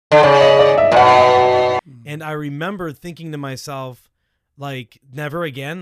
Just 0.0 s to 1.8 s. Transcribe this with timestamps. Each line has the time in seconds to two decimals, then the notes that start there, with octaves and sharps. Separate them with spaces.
0.12 D3
0.23 C#3 D5
0.41 D#5
0.59 D5
0.78 E5
0.92 A#2
0.96 B2 F#5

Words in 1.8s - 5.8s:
And I remember thinking to myself, like, never again.